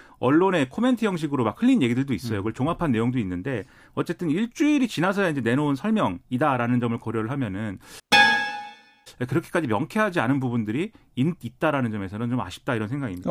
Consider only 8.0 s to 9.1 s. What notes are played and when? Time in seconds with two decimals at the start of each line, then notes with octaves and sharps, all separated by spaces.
8.12 F#5 G#5 A5